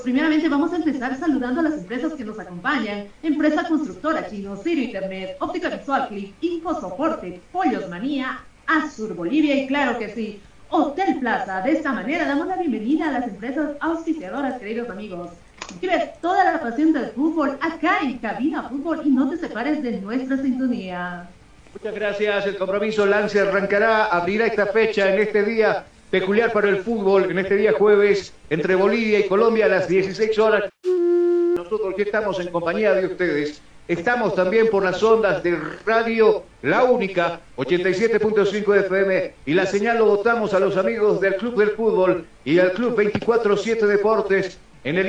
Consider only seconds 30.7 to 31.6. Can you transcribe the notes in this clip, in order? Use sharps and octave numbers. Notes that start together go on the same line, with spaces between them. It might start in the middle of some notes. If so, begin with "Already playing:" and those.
F#4
F4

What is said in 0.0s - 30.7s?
Primeramente vamos a empezar saludando a las empresas que nos acompañan. Empresa Constructora Chino, Ciro Internet, Óptica Visual Click, Info Soporte, Pollos Manía, Azur Bolivia y claro que sí, Hotel Plaza. De esta manera damos la bienvenida a las empresas auspiciadoras, queridos amigos. Vive toda la pasión del fútbol acá en Cabina Fútbol y no te separes de nuestra sintonía. Muchas gracias. El compromiso Lance arrancará, abrirá esta fecha en este día peculiar para el fútbol en este día jueves entre Bolivia y Colombia a las 16 horas.